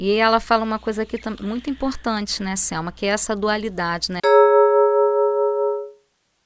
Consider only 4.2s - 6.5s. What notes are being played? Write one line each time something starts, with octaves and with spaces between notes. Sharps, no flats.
G#4 C#5 A#5 E6